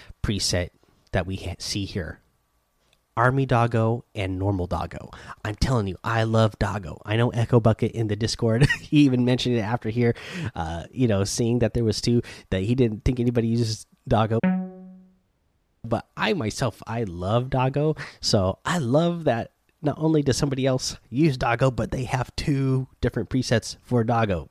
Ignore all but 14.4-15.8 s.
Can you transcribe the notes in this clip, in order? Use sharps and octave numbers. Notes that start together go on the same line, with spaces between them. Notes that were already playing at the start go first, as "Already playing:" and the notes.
F#3